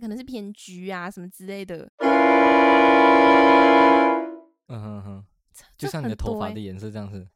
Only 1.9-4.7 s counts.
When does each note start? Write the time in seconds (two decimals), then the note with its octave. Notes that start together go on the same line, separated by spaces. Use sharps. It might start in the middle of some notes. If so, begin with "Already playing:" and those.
2.01 C#4 E4 F4 A#4 B4 D5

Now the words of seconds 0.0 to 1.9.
可能是偏橘啊什么之类的。